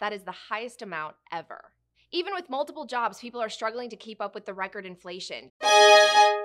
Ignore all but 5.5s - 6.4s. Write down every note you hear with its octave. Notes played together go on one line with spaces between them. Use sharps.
G#4 D#5 G#5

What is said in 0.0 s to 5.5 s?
That is the highest amount ever. Even with multiple jobs, people are struggling to keep up with the record inflation.